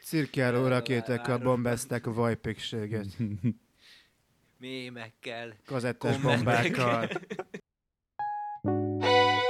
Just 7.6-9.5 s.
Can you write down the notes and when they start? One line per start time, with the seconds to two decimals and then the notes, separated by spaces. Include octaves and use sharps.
8.19 G#5
8.64 G#2 D4 F#4
9.02 B4 F#5 B5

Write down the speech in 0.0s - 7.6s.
Cirkáló Vá- rakétákkal bombázták a vajpékséget. Mémekkel. Kommentek. bombákkal.